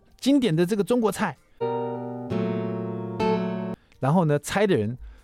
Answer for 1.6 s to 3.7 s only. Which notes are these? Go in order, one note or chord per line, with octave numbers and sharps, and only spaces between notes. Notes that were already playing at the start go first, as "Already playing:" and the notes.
Already playing: B2 G3 A#4
A#2 F#3 A3
A#2 F#3 A3 A4